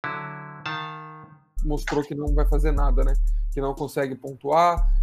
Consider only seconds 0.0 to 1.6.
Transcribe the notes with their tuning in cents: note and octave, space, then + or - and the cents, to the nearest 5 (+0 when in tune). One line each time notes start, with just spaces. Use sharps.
D3 +0 F#3 +0 E4 -10
D#3 -10 F5 +0 A5 +0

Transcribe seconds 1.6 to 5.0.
mostrou que não vai fazer nada, né? Que não consegue pontuar,